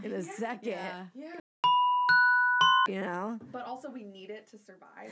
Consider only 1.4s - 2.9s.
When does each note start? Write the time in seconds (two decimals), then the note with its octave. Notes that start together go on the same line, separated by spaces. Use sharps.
1.64 B5
2.09 F#6
2.61 C6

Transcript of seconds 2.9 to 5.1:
You know? But also, we need it to survive.